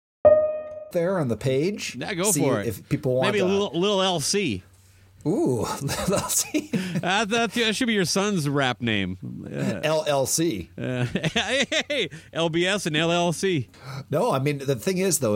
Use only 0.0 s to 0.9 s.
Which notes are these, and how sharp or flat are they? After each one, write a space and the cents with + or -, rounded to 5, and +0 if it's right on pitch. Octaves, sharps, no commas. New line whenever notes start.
D#5 -20